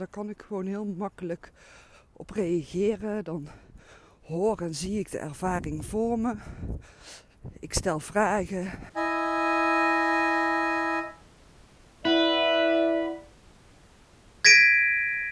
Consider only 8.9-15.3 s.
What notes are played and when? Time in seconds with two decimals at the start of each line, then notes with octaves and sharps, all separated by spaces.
8.96 E4 D#5 G#5
12.05 E4 B4 D5 E5 F#5
14.45 G#6 A#6 B6 D7 D#7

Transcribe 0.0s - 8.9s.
Daar kan ik gewoon heel makkelijk op reageren. Dan hoor en zie ik de ervaring voor me. Ik stel vragen